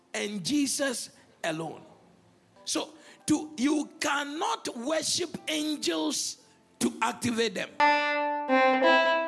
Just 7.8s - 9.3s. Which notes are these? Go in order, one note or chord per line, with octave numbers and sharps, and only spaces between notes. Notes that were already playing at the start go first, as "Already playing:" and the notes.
Already playing: D4
C4
E4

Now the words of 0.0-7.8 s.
and Jesus alone. So, to, you cannot worship angels to activate them.